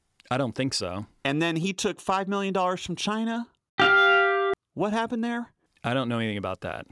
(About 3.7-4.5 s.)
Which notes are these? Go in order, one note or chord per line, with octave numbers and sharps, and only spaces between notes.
G4 F5